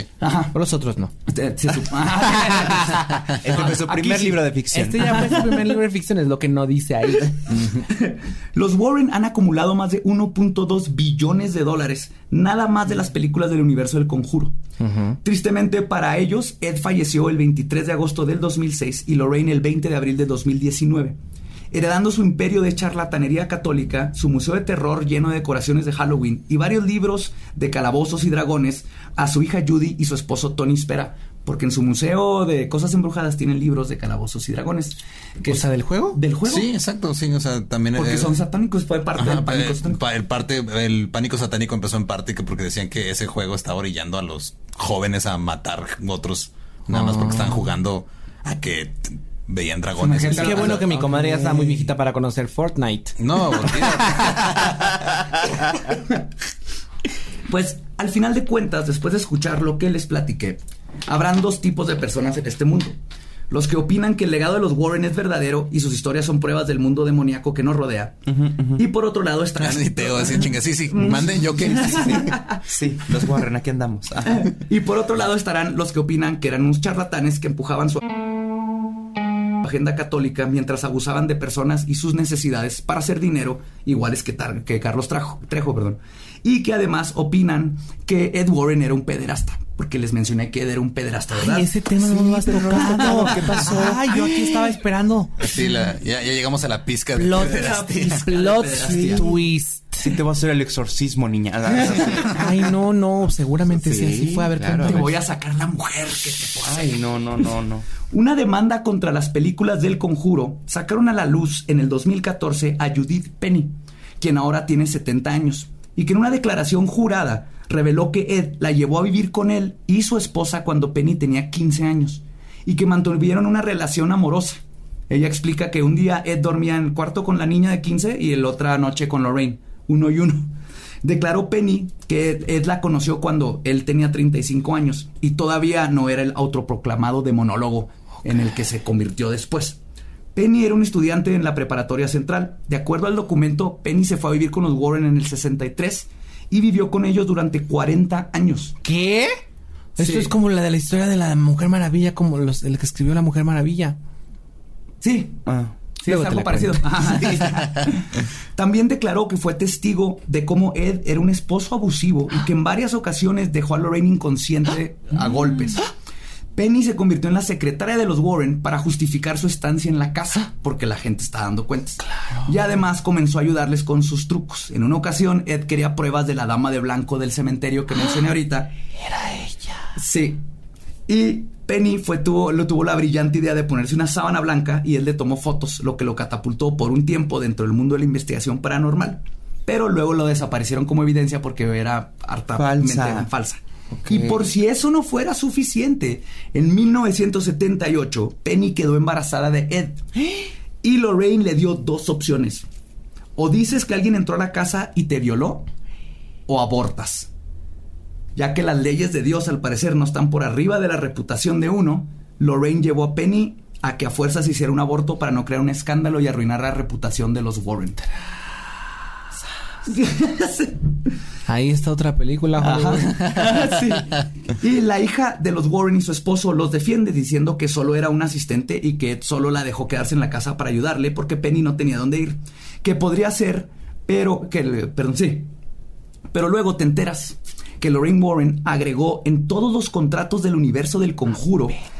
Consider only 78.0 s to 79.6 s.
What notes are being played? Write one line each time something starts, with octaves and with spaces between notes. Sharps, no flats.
A#3
A3
G#3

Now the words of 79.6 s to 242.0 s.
agenda católica mientras abusaban de personas y sus necesidades para hacer dinero, iguales que, Tar- que Carlos Trajo, Trejo. Perdón. Y que además opinan que Ed Warren era un pederasta, porque les mencioné que Ed era un pederasta, ¿verdad? Ay, ese tema no lo has tocado. ¿Qué pasó? Ay, yo aquí estaba esperando. Sí, la- ya, ya llegamos a la pizca de Plot, plot twist. Sí, te voy a hacer el exorcismo, niña. Ay, no, no, seguramente sí, Sí, así fue. A ver, claro. Te voy a sacar la mujer que te posee. Ay, no, no, no, no. Una demanda contra las películas del conjuro sacaron a la luz en el 2014 a Judith Penny, quien ahora tiene 70 años, y que en una declaración jurada reveló que Ed la llevó a vivir con él y su esposa cuando Penny tenía 15 años, y que mantuvieron una relación amorosa. Ella explica que un día Ed dormía en el cuarto con la niña de 15 y la otra noche con Lorraine, uno y uno. Declaró Penny que Ed, Ed la conoció cuando él tenía 35 años y todavía no era el autoproclamado demonólogo en el que se convirtió después. Penny era un estudiante en la preparatoria central. De acuerdo al documento, Penny se fue a vivir con los Warren en el 63 y vivió con ellos durante 40 años. ¿Qué? Esto es como la de la historia de la Mujer Maravilla, como los, el que escribió la Mujer Maravilla. Sí, Ah. Sí, Luego es algo parecido. También declaró que fue testigo de cómo Ed era un esposo abusivo y que en varias ocasiones dejó a Lorraine inconsciente a golpes. Penny se convirtió en la secretaria de los Warren para justificar su estancia en la casa porque la gente está dando cuentas. Y además comenzó a ayudarles con sus trucos. En una ocasión, Ed quería pruebas de la dama de blanco del cementerio que mencioné ahorita. Era ella. Sí. Y Penny fue, tuvo, lo tuvo la brillante idea de ponerse una sábana blanca y él le tomó fotos, lo que lo catapultó por un tiempo dentro del mundo de la investigación paranormal. Pero luego lo desaparecieron como evidencia porque era hartamente Falsa. falsa. Y por si eso no fuera suficiente, en 1978 Penny quedó embarazada de Ed. Y Lorraine le dio dos opciones. O dices que alguien entró a la casa y te violó, o abortas. Ya que las leyes de Dios al parecer no están por arriba de la reputación de uno, Lorraine llevó a Penny a que a fuerzas hiciera un aborto para no crear un escándalo y arruinar la reputación de los Warren. Ahí está otra película. Sí. Y la hija de los Warren y su esposo los defiende diciendo que solo era un asistente y que Ed solo la dejó quedarse en la casa para ayudarle porque Penny no tenía dónde ir. Que podría ser, pero que, perdón, sí. Pero luego te enteras que Lorraine Warren agregó en todos los contratos del universo del conjuro